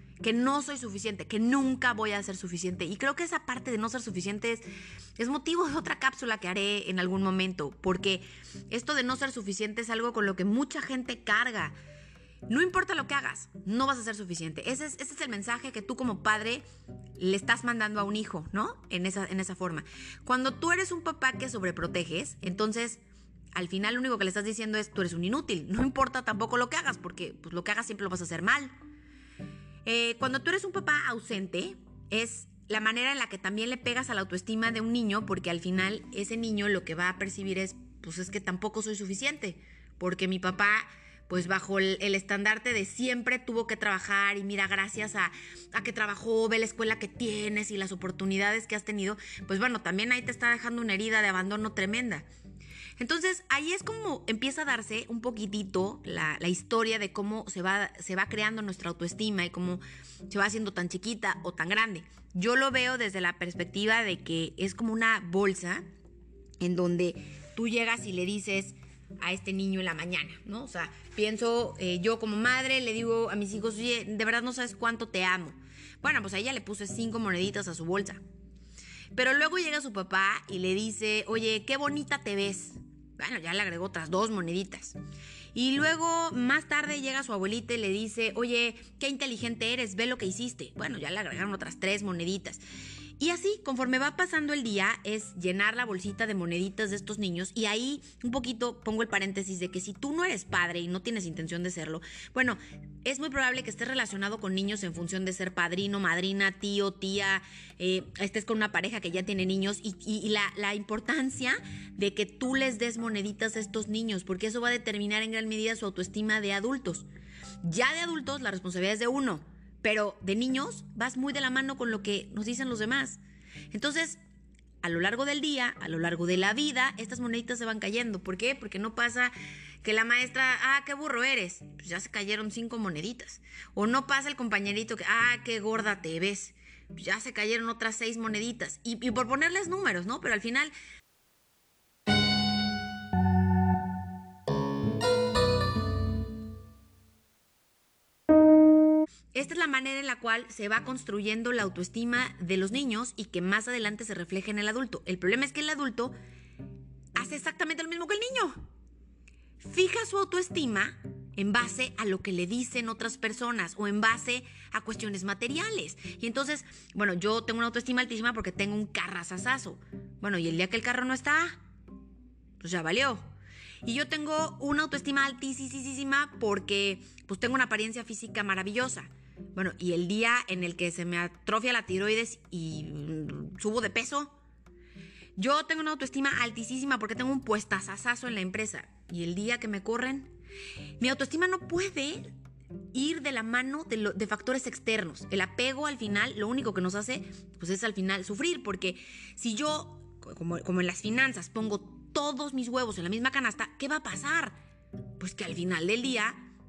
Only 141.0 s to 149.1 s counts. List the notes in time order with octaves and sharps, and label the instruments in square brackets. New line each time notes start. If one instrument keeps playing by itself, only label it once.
[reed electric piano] C#2 G2 G#3 [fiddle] F#5
[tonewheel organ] F#2 F#3 F#5 A5
[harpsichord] C#2
[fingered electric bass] A2 A3
[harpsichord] B4 F5 A#5
[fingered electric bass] B1 F#2 [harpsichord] B4 D5 D#5
[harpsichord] D5
[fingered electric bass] C2 F#2 A3
[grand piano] D#4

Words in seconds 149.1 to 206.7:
esta es la manera en la cual se va construyendo la autoestima de los niños y que más adelante se refleja en el adulto. El problema es que el adulto hace exactamente lo mismo que el niño. Fija su autoestima en base a lo que le dicen otras personas o en base a cuestiones materiales. Y entonces, bueno, yo tengo una autoestima altísima porque tengo un carrazazazo. Bueno, y el día que el carro no está, pues ya valió. Y yo tengo una autoestima altísima porque pues tengo una apariencia física maravillosa. Bueno, y el día en el que se me atrofia la tiroides y mm, subo de peso, yo tengo una autoestima altísima porque tengo un puestazazazo en la empresa. Y el día que me corren, mi autoestima no puede ir de la mano de, factores externos. El apego al final, lo único que nos hace, pues es al final sufrir. Porque si yo, como, como en las finanzas, pongo todos mis huevos en la misma canasta, ¿qué va a pasar? Pues que al final del día